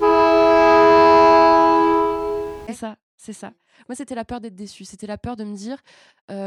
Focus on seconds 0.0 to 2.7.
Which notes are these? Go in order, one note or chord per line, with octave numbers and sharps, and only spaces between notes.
E4 G#4